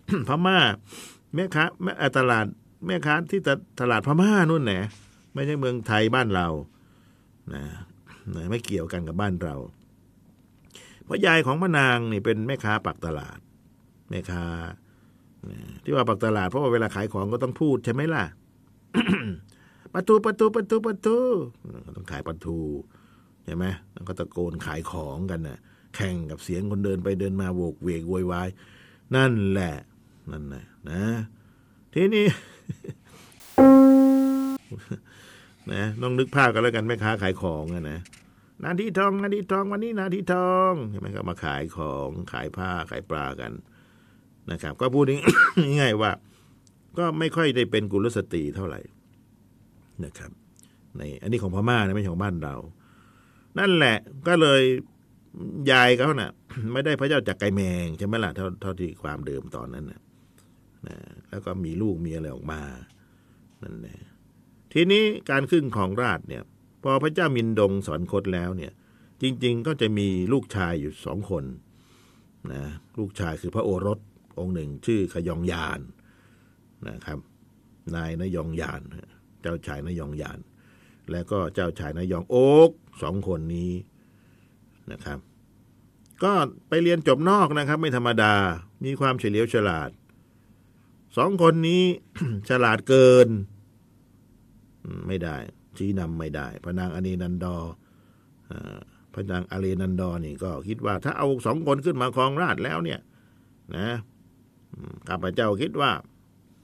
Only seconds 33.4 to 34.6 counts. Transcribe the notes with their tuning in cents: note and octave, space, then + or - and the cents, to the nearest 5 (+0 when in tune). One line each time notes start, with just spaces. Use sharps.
C4 +40